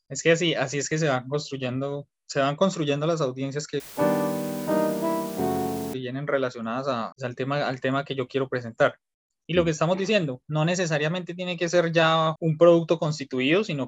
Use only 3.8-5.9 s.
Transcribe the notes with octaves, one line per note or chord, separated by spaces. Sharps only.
D#3 G3 B3 D4
E3 G3 A#3 D4 D#4
E4
F#2 C#3 F3 A3 F#4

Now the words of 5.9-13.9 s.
vienen relacionadas a, al, tema, al tema que yo quiero presentar. Y lo que estamos diciendo, no necesariamente tiene que ser ya un producto constituido, sino